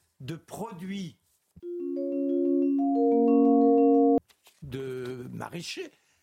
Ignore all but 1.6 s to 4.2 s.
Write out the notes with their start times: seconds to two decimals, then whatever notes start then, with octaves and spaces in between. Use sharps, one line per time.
1.63 F4
1.80 C#4
1.96 C#5
2.12 C#4
2.29 F4
2.45 C#4
2.62 C#4
2.79 F5
2.95 A#4
3.12 A#3
3.28 C#4
3.45 F5
3.61 A#4
3.78 C#4
3.94 F5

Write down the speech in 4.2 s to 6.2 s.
de maraîchers